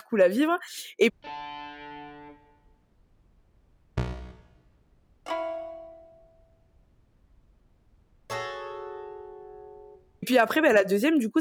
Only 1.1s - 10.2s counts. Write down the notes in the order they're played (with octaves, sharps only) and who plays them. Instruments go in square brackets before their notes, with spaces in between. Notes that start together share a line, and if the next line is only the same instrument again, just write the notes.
[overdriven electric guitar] D4 A4
[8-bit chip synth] B1
[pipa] E4 F#4 F5
[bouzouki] F#4 G#4 A4 C#5